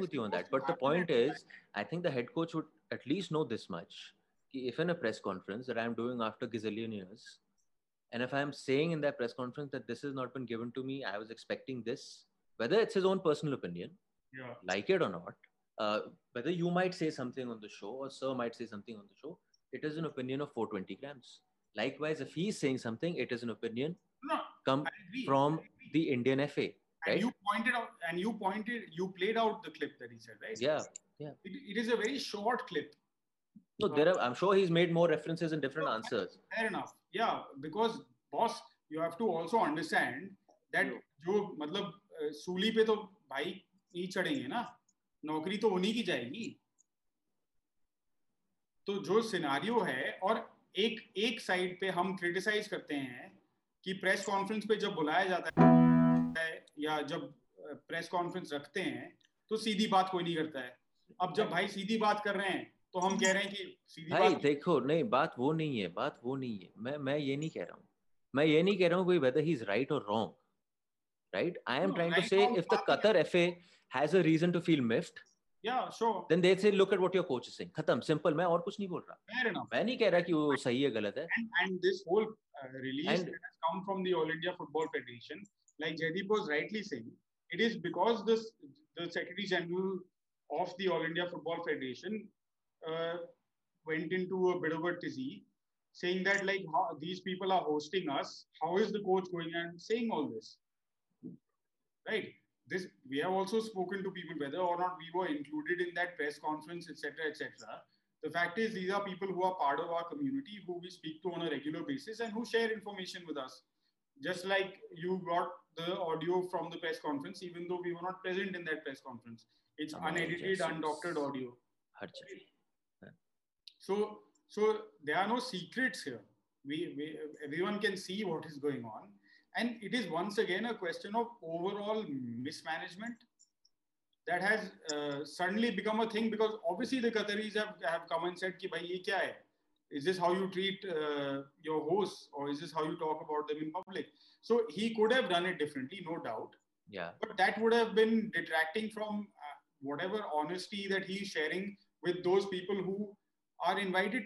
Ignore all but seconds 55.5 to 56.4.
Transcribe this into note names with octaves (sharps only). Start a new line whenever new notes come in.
E3 B3 E4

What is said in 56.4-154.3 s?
है या जब प्रेस कॉन्फ्रेंस रखते हैं तो सीधी बात कोई नहीं करता है। अब जब भाई सीधी बात कर रहे हैं तो हम कह रहे हैं कि सीधी भाई बात देखो नहीं बात वो नहीं है बात वो नहीं है। मैं मैं ये नहीं कह रहा हूँ। मैं ये नहीं कह रहा हूँ कोई he's right or wrong right? I am No, trying to right, say wrong if the बात Qatar FA has a reason to feel miffed then they say look at what your coach is saying खत्म simple मैं और कुछ नहीं बोल रहा fair enough मैं नहीं कह रहा कि वो सही है गलत है and, and this whole uh, release And- that has come from the All India Football Federation, like Jaideep was rightly saying, it is because this the Secretary General of the All India Football Federation uh, went into a bit of a tizzy, saying that like how, these people are hosting us. How is the coach going and saying all this? Right. this we have also spoken to people whether or not we were included in that press conference, etc., etc. The fact is, these are people who are part of our community, who we speak to on a regular basis, and who share information with us. Just like you got the audio from the press conference, even though we were not present in that press conference, it's unedited, undoctored audio. So, so there are no secrets here. We, we everyone can see what is going on and it is once again a question of overall mismanagement that has uh, suddenly become a thing because obviously the Qataris have, have come and said, "Ki bhai, ye kya hai? Is this how you treat uh, your hosts, or is this how you talk about them in public?" So he could have done it differently, no doubt yeah but that would have been detracting from uh, whatever honesty that he's sharing with those people who are invited